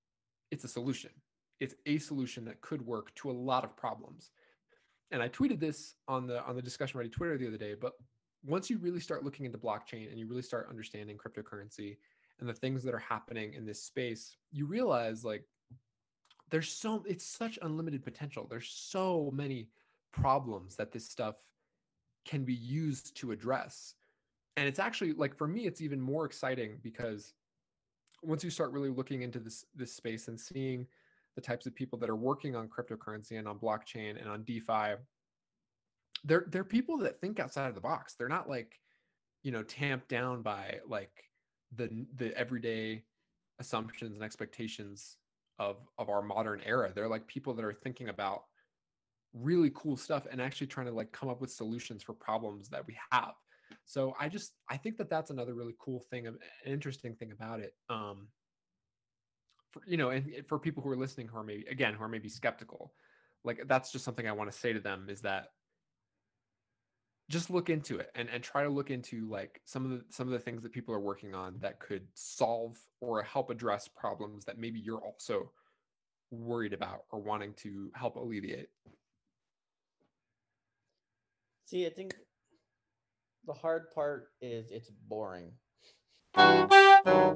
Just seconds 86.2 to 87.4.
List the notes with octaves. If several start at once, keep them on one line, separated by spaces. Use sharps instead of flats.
G2 E3 F#4
G4
G2 D#3 F#3